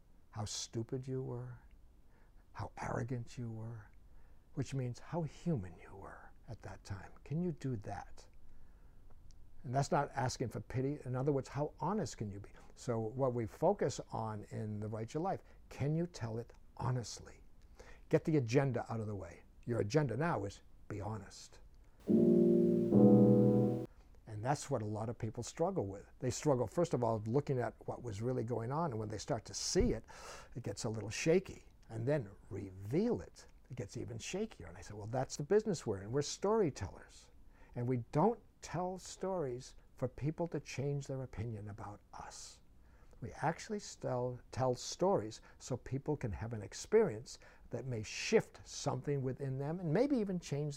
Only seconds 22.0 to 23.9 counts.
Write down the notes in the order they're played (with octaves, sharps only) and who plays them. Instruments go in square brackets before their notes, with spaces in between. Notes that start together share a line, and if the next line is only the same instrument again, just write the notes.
[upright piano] A#1 A#2 G3
C2 B2 G#3 B3 D4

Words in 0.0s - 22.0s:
how stupid you were, how arrogant you were, which means how human you were at that time. Can you do that? And that's not asking for pity. In other words, how honest can you be? So, what we focus on in the Your Life, can you tell it honestly? Get the agenda out of the way. Your agenda now is be honest.